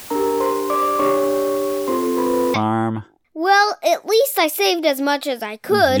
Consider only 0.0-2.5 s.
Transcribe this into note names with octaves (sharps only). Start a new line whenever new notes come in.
D4 G4 A#4 A#5
C5 C6
D5 D6
D4 G4 C#5 C#6
C4 F4 A4 C5 C6
B4 B5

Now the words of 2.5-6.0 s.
Farm. Well, at least I saved as much as I could.